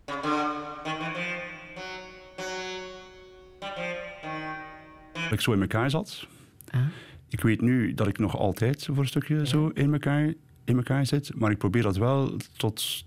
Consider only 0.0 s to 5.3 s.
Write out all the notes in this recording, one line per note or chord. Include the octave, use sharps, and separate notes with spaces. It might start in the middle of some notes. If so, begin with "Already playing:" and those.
C#3
D3
D#3
E3
F3
F#3
F#3
G3
F3
D#3
E3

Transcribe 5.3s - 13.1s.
ik zo in elkaar zat. Ah. Ik weet nu dat ik nog altijd voor een stukje zo in elkaar, in elkaar zit. Maar ik probeer dat wel tot,